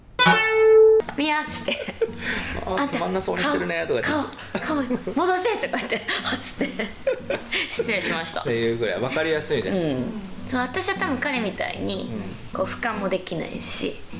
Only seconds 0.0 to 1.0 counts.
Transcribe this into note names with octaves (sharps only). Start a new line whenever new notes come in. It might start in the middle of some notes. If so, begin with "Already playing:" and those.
B4
F3
A4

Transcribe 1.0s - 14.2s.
みやっつって。あつまんなそうにしてるねとか言って。顔顔戻せとか言ってはっつって。失礼しました。っていうぐらい分かりやすいです、うん、そう私は多分彼みたいにこう俯瞰もできないし